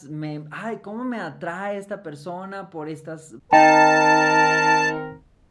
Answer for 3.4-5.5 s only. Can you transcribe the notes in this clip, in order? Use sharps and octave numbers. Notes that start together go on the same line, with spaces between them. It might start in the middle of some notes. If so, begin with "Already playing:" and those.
D#3 C4 D#4 A#4 G5 A5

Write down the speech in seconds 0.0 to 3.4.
me, ay, cómo me atrae esta persona por estas,